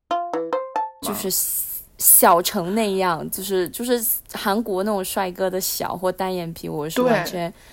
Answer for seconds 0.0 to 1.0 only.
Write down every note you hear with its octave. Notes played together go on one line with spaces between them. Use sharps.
F4
E3
C5
A5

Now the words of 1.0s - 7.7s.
就是小成那样，就是就是韩国那种帅哥的小或单眼皮，我是完全